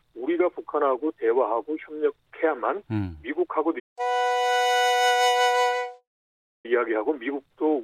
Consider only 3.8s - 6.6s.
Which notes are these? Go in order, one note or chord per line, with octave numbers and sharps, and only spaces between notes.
B4 F#5